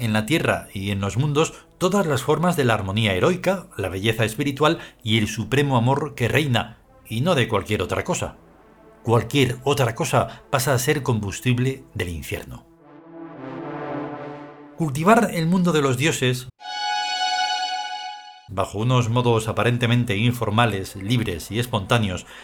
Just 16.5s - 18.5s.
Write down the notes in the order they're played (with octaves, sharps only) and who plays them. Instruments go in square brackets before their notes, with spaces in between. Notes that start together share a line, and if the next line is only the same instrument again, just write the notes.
[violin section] F#5 G#5 F#6